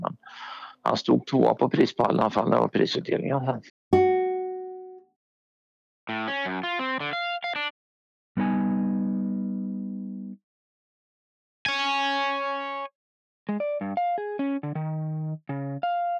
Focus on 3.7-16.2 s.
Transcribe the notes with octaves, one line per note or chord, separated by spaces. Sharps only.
F#4
A2
C#4
F#2
F4
C4
D3
F5
F5
D4
G3 B3 D#4 A#4 G#5
C#5 G#5
G#3
D5
G2
F5
G#4
C#4
D3
D#3
C#3
F5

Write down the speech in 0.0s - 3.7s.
Men han stod tvåa på prispallen i alla fall när det var prisutdelningen